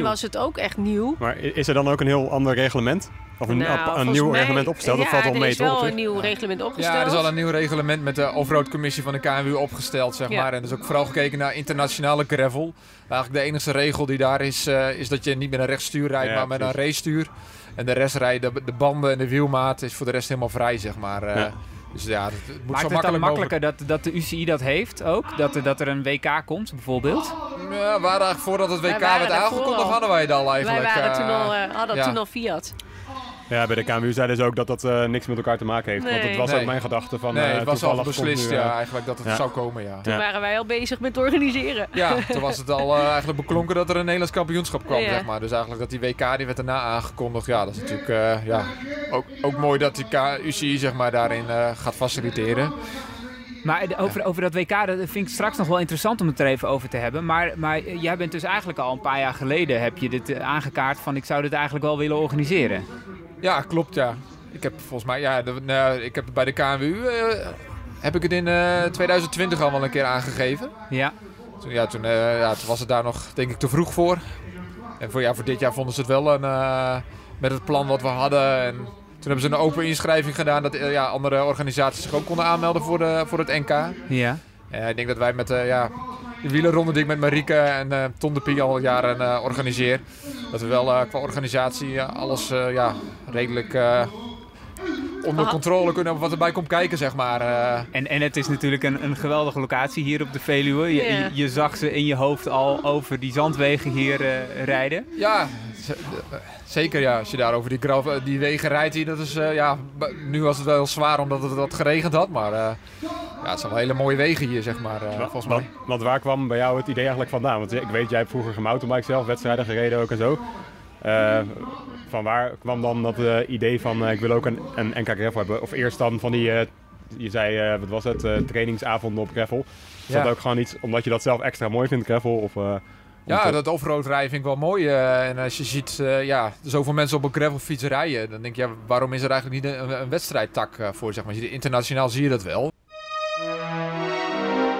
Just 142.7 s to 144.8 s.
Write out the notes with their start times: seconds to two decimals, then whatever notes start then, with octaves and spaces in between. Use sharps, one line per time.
142.87 D#5 D#6
143.36 E3
143.88 D#4 F#4 E5 A#5 C#6
144.27 G3 C4 A#4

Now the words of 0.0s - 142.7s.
was het ook echt nieuw. Maar is er dan ook een heel ander reglement? Of een, Nou, een nieuw mij- reglement opgesteld? Ja, dat valt wel er mee, is toch? wel op een zich? nieuw reglement opgesteld. Ja, er is al een nieuw reglement met de off-road-commissie van de KNWU opgesteld, zeg Ja. maar. En er is ook vooral gekeken naar internationale gravel. Eigenlijk de enige regel die daar is, eh, is dat je niet met een rechtsstuur rijdt, Ja, maar met een precies. racestuur. En de rest rijden, de, de banden en de wielmaat is voor de rest helemaal vrij, zeg maar. eh. Ja. Dus ja, het, het moet Maakt zo het dan makkelijker dat, dat de UCI dat heeft ook? Dat, er- dat er een WK komt bijvoorbeeld? Ja, we waren eigenlijk voordat het WK werd aangekondigd, al. hadden wij het al Wij eigenlijk. waren eh, toen al, hadden ja. toen al Fiat. Ja, bij de KMU zeiden ze ook dat dat eh, niks met elkaar te maken heeft. Want Nee. het was Nee. ook mijn gedachte van... nee, eh, het was al beslist nu, eh, ja, eigenlijk dat het ja. zou komen, ja. Toen Ja. waren wij al bezig met organiseren. Ja, toen was het al eigenlijk beklonken dat er een Nederlands kampioenschap kwam, Ja. zeg maar. Dus eigenlijk dat die WK, die werd daarna aangekondigd. Ja, dat is natuurlijk eh, ja, ook, ook mooi dat die K- UCI, zeg maar, daarin eh, gaat faciliteren. Maar over, over dat WK, dat vind ik straks nog wel interessant om het er even over te hebben. Maar, maar jij bent dus eigenlijk al een paar jaar geleden heb je dit aangekaart van ik zou dit eigenlijk wel willen organiseren. Ja, klopt, ja. Ik heb volgens mij, ja, de, nou, ik heb bij de KNWU, eh, heb ik het in eh, 2020 al wel een keer aangegeven. Ja. Toen, ja, toen, eh, ja, toen was het daar nog, denk ik, te vroeg voor. En voor, ja, voor dit jaar vonden ze het wel een, met het plan wat we hadden. En toen hebben ze een open inschrijving gedaan dat ja, andere organisaties zich ook konden aanmelden voor, de, voor het NK. Ja. Ik denk dat wij met ja, de wielerronde die ik met Marieke en Ton de Pie al jaren organiseer. Dat we wel eh, qua organisatie eh, alles eh, ja, redelijk eh, onder Ah. controle kunnen hebben wat erbij komt kijken, zeg maar. eh. En, en het is natuurlijk een, een geweldige locatie hier op de Veluwe. Je, Ja. je, je zag ze in je hoofd al over die zandwegen hier eh, rijden. Ja, zeker ja. Als je daar over die, graf, eh, die wegen rijdt dat is eh, ja, nu was het wel heel zwaar omdat het wat geregend had, maar eh, ja, het zijn wel hele mooie wegen hier, zeg maar, eh, volgens mij. want waar kwam bij jou het idee eigenlijk vandaan? Want ik weet, jij hebt vroeger gemountainbike zelf, wedstrijden gereden ook en zo. Eh, van waar kwam dan dat eh, idee van eh, ik wil ook een, een NK Gravel hebben? Of eerst dan van die, eh, je zei, eh, wat was het, eh, trainingsavonden op Gravel. Is Ja. dat ook gewoon iets omdat je dat zelf extra mooi vindt, Gravel? Of, eh, Ja, te- dat offroad rijden vind ik wel mooi. eh, en als je ziet, eh, ja, zoveel mensen op een gravelfiets rijden, dan denk je, ja, waarom is er eigenlijk niet een, een wedstrijdtak eh, voor, zeg maar. Internationaal zie je dat wel.